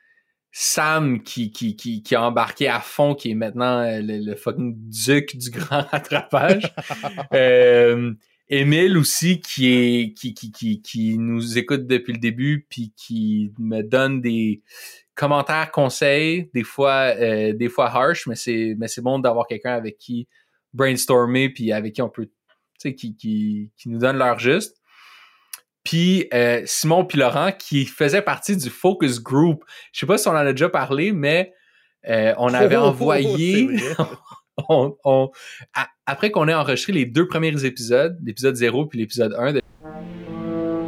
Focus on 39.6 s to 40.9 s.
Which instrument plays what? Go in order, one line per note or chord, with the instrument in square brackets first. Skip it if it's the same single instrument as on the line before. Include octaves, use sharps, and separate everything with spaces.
[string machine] A2 F3 A3 [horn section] D#3
[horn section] E3